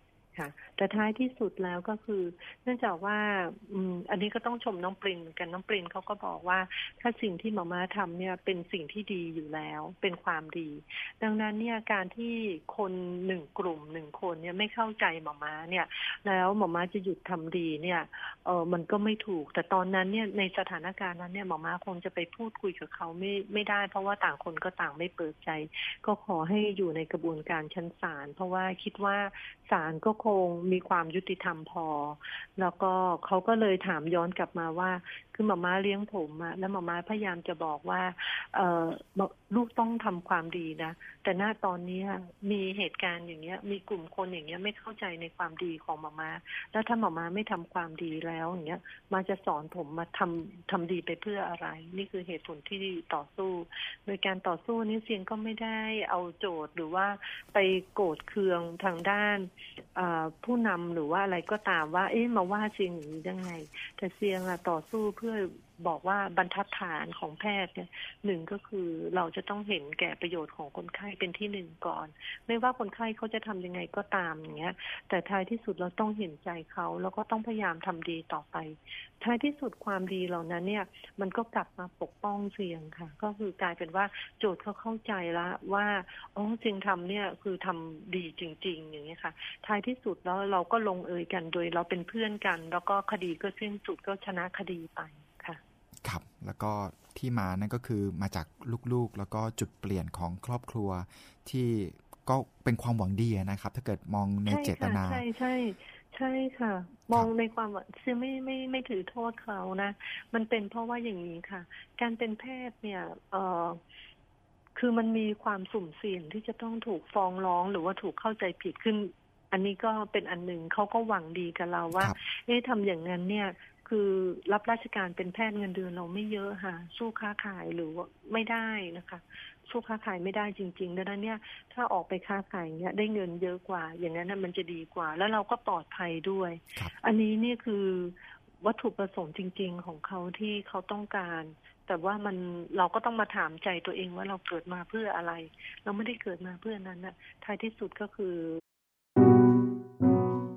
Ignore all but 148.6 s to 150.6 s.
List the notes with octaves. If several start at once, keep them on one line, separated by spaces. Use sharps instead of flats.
B2 G3 B3 F#4
B2 F#3 B3